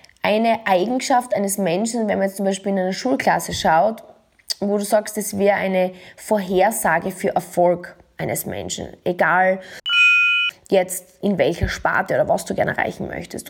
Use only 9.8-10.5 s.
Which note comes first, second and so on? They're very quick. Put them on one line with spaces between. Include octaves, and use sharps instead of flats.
F#7 F6 D#7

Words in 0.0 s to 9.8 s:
eine Eigenschaft eines Menschen, wenn man jetzt zum Beispiel in einer Schulklasse schaut, wo du sagst, es wäre eine Vorhersage für Erfolg eines Menschen, egal